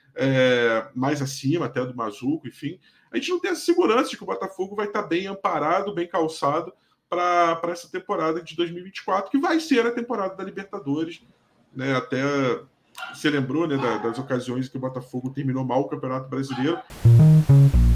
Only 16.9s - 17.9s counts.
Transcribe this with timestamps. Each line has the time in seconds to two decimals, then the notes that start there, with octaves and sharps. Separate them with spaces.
17.05 A#2
17.19 D#3
17.49 C#3
17.74 A#1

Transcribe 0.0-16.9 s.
é, mais acima até do Mazuco, enfim. A gente não tem a segurança de que o Botafogo vai estar bem amparado, bem calçado para essa temporada de 2024, que vai ser a temporada da Libertadores, né? Até você lembrou né, das ocasiões que o Botafogo terminou mal o Campeonato Brasileiro.